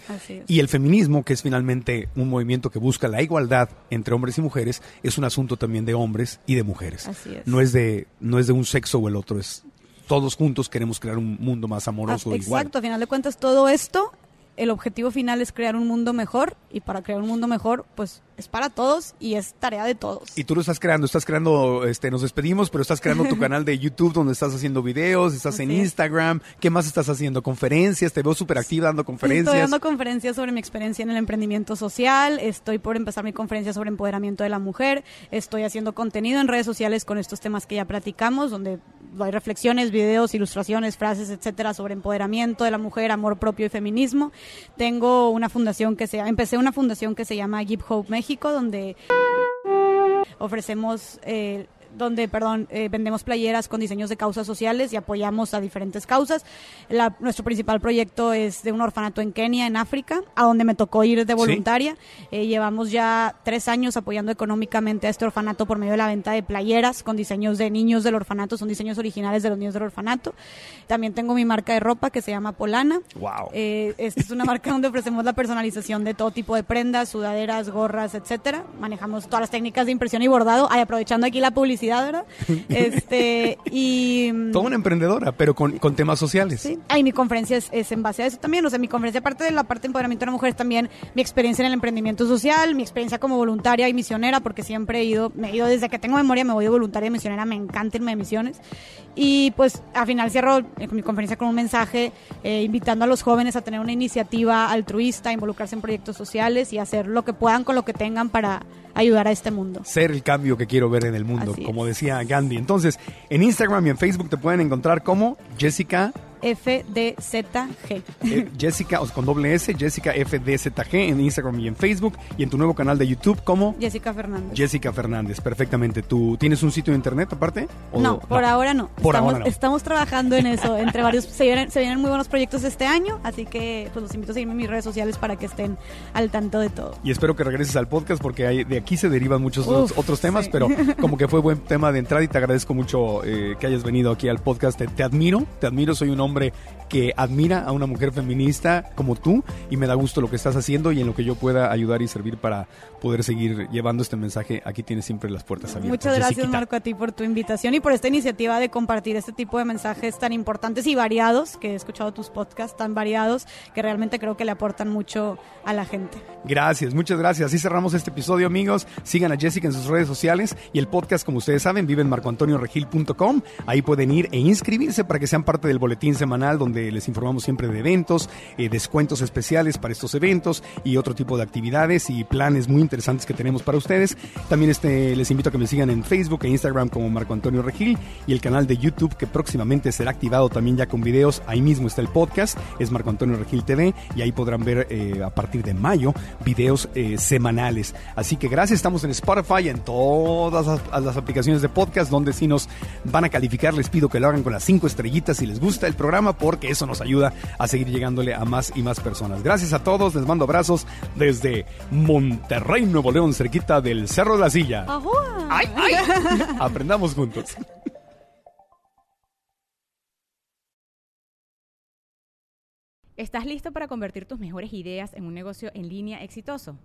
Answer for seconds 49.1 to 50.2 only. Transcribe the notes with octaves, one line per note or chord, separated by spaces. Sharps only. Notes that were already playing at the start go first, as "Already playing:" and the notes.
Already playing: B4
G4